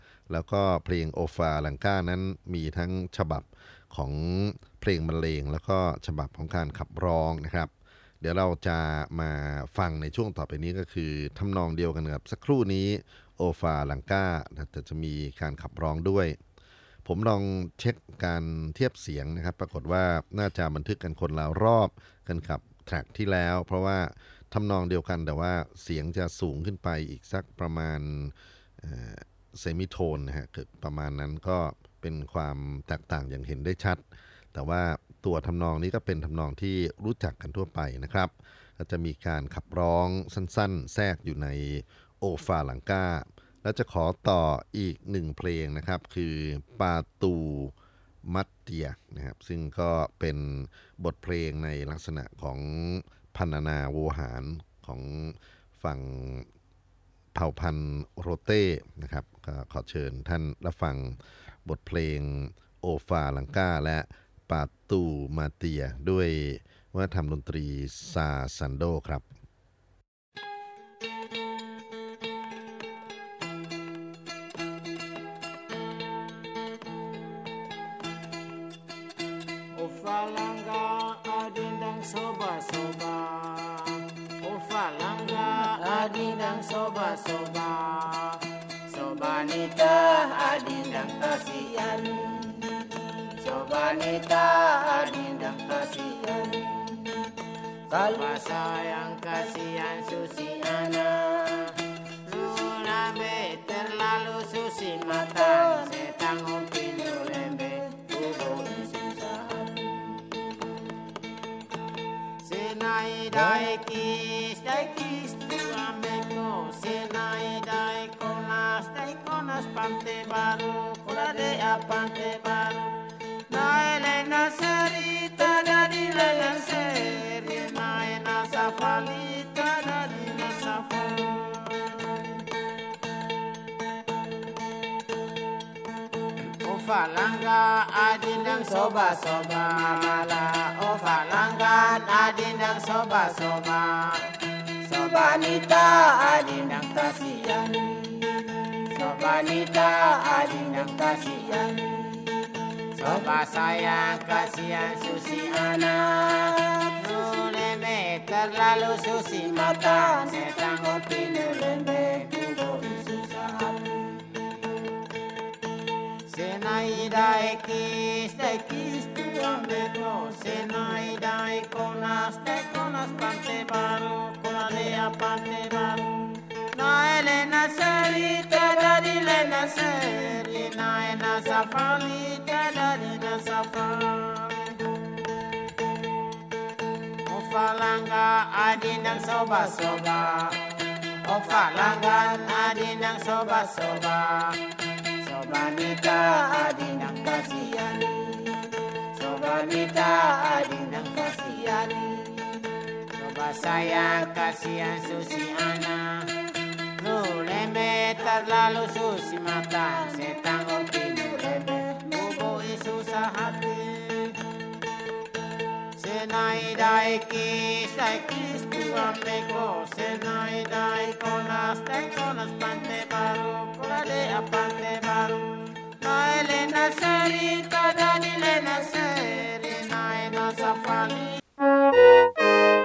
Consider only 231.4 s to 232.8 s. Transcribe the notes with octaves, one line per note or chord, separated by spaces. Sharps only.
C#4
F#2 B4 A#5
G#3 D#4 G#4 A#4 C5 D#5